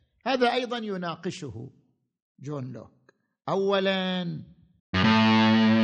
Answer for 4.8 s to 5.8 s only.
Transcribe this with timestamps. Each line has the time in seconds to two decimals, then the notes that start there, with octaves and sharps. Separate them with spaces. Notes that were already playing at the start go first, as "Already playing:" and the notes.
4.94 F#2
5.04 A2